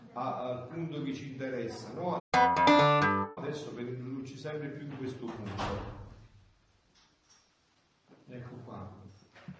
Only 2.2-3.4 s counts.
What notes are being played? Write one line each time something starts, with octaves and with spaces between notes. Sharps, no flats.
F2 B3
F2
D4
D3
G2